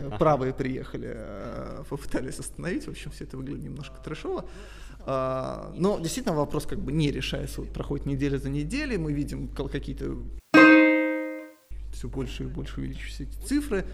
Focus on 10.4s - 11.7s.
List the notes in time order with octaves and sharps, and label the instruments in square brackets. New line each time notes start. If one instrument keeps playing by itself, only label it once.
[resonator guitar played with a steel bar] D#4 C5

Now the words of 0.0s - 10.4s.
Ага. Правые приехали, э, попытались остановить. В общем, все это выглядит немножко трэшово. А, но действительно вопрос как бы не решается. Вот проходит неделя за неделей, мы видим какие-то